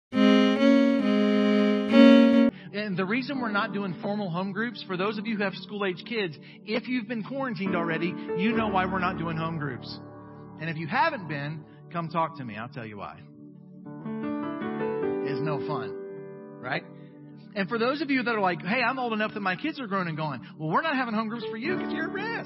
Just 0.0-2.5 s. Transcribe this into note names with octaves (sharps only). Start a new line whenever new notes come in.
G#3 C4
A#3 C#4
G#3 C4
A#3 C#4